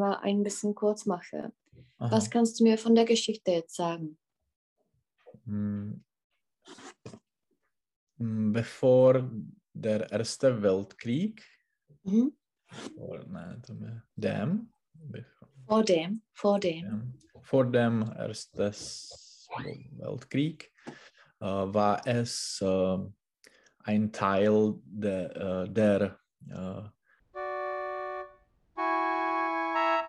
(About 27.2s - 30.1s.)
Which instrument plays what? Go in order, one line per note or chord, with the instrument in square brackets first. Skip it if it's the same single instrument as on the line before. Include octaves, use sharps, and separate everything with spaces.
[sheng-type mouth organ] F#4 D5
[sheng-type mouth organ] E4 G#5 C#6 [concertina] F#4
[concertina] E5 A#5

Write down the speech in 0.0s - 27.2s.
Mal ein bisschen kurz mache. Aha. Was kannst du mir von der Geschichte jetzt sagen? Mm. Bevor der Erste Weltkrieg, Mhm. oder nein, dem, Vor dem, vor dem. vor dem Ersten Weltkrieg äh, war es äh, ein Teil der, äh, der äh,